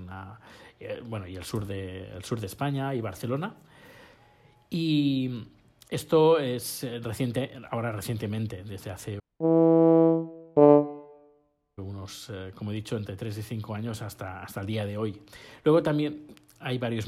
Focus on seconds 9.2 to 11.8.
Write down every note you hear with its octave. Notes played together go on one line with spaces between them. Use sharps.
E3
D3